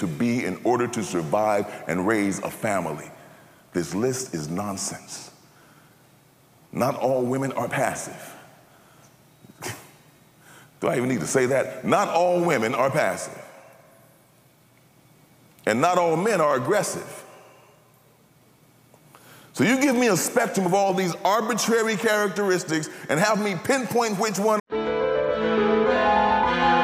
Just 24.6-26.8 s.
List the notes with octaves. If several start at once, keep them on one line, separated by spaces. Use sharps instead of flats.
D3 A3 E4 A4
B4
C5
D5
E3 A3 E4 B4
B4
G#4
A4
G#3 B3 F4 C5
E5
G#5
A5
A5
F3 B3 F4 B4 B5
G#5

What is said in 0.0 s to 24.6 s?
to be in order to survive and raise a family. This list is nonsense. Not all women are passive. Do I even need to say that? Not all women are passive. And not all men are aggressive. So you give me a spectrum of all these arbitrary characteristics and have me pinpoint which one